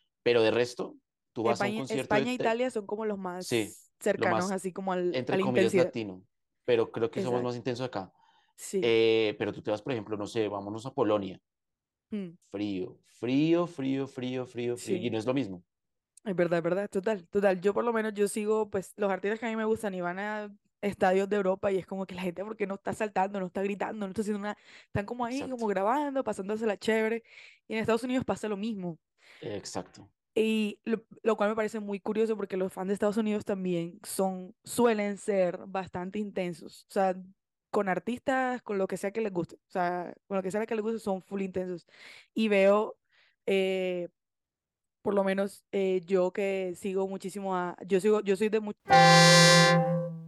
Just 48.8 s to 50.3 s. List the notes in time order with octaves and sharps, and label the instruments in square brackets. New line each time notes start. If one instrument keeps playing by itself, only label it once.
[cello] E3 [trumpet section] F4 G4 [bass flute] C5 [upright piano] G5